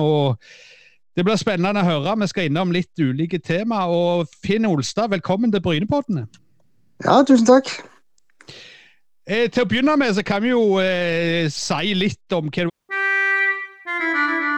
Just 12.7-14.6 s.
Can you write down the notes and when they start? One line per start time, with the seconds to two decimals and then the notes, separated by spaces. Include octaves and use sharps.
12.91 G4
13.86 F4
14.00 E4
14.14 D4
14.27 E4
14.40 D4